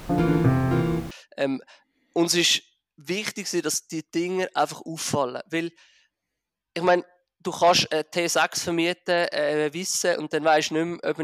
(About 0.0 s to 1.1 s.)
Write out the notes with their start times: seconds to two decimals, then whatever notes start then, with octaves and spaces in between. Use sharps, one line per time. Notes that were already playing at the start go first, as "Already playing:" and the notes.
0.09 D3 F3
0.18 E3 A#3 F4
0.28 D3
0.44 F2 C3
0.71 E3 A#3 F4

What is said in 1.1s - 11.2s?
Ähm, uns ist wichtig dass die Dinge einfach auffallen. Weil, ich meine, du kannst äh, T6 vermieten, äh, wissen, und dann weisst du nicht mehr, ob du